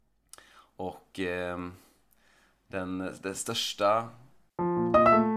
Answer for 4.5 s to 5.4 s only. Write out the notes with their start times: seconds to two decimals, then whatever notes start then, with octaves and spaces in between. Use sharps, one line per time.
4.59 F3
4.77 A#2
4.94 A#2 D#5 D#6
5.06 E5 E6
5.12 A3